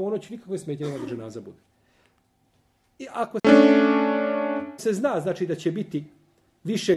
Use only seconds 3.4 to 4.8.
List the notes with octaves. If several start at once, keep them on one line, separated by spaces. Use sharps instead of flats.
A3 C#4 D4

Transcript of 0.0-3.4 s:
ponoć, nikakve smetnje nema da dženaza bude. I ako